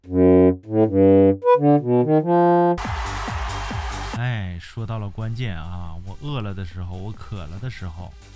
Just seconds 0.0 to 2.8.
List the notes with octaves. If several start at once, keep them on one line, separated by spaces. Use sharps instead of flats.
F#2
A2
G2
B4
D3
B2
D#3
F3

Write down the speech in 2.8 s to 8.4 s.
哎，说到了关键啊！我饿了的时候，我渴了的时候，